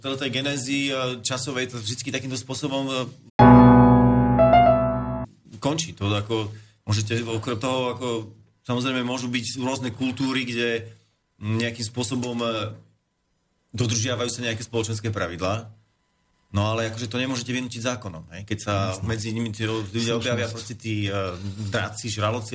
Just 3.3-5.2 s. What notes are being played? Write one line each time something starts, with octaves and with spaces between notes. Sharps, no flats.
C2 B2 B3 G#5
E5
F5
E5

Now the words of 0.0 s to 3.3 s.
celého tej genézy e, časovej to vždy takýmto spôsobom e,